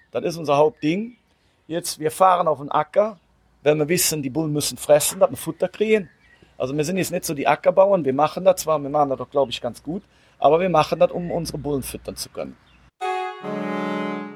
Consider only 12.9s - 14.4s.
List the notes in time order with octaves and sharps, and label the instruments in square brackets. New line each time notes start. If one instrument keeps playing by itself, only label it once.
[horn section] F#4 G#4
D3 F#3 G#3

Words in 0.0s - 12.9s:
Das ist unser Hauptding. Jetzt, wir fahren auf den Acker, wenn wir wissen, die Bullen müssen fressen, dass wir Futter kriegen. Also wir sind jetzt nicht so die Ackerbauern, wir machen das zwar, wir machen das doch, glaube ich, ganz gut, aber wir machen das, um unsere Bullen füttern zu können.